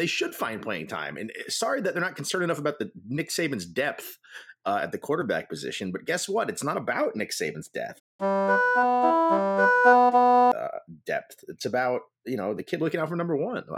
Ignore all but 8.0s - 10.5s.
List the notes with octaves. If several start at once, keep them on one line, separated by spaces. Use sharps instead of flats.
G3
B4
B3
E4
G3
B4
B3
B3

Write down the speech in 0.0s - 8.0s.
They should find playing time. And uh, sorry that they're not concerned enough about the Nick Saban's depth uh, at the quarterback position. But guess what? It's not about Nick Saban's depth.